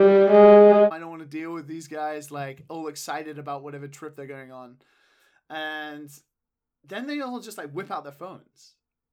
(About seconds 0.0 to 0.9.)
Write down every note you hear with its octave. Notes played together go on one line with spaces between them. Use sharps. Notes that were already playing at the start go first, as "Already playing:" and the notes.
Already playing: G3
G#3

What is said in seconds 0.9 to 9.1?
I don't want to deal with these guys like all excited about whatever trip they're going on. And then they all just like whip out their phones.